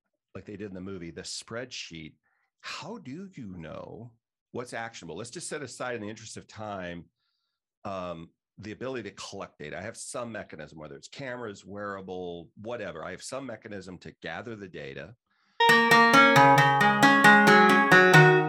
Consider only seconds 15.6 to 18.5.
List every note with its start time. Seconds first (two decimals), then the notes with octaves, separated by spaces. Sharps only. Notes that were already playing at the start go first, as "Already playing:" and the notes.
Already playing: A#4
15.69 A#3
15.91 A#3
16.13 C#4
16.36 C#3
16.58 C#3
16.81 G#3
17.03 C#4
17.24 G#3
17.47 F#3 G#4
17.69 C#4
17.92 F#3
18.13 D#3 F#4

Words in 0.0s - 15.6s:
like they did in the movie, the spreadsheet, how do you know what's actionable? Let's just set aside in the interest of time um, the ability to collect data. I have some mechanism, whether it's cameras, wearable, whatever. I have some mechanism to gather the data.